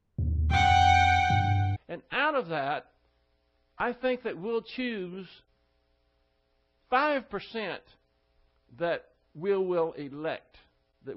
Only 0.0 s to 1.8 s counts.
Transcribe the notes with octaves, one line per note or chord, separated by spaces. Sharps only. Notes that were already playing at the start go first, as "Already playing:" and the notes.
D#2
F2 F#5 G5
G2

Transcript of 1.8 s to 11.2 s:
and out of that, I think that we'll choose five percent that we will elect, that